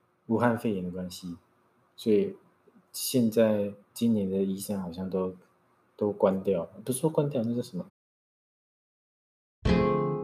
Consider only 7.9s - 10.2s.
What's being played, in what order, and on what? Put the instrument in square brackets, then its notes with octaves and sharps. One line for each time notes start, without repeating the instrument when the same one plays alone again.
[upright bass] D3 F3 [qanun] A3 C4 G#4